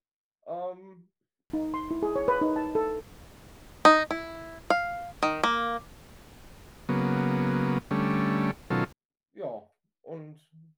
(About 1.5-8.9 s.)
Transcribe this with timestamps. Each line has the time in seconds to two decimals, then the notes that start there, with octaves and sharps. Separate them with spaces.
1.53 D#4
1.74 C6
1.91 E4
2.03 G#4
2.16 C#5
2.28 B4
2.41 D#4
2.56 A5
2.75 A4
3.85 D#4
4.11 E4
4.70 F5
5.23 D#3
5.43 A#3
6.89 C#3 F#3 A#3 B3
7.91 D3 G3 A3 C#4
8.70 B2 D#3 F#3 C#4 F4 A4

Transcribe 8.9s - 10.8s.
ja, und